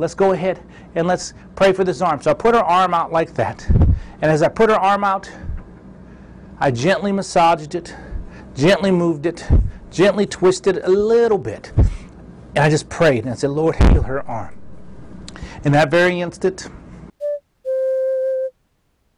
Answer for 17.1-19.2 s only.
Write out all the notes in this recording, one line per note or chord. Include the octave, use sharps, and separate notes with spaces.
D5
C5